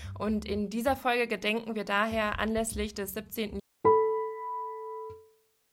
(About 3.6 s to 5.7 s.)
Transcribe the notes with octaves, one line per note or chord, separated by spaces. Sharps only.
A4 B5